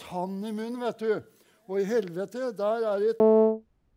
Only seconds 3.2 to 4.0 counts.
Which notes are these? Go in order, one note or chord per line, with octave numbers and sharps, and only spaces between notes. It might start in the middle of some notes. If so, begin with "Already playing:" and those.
Already playing: A3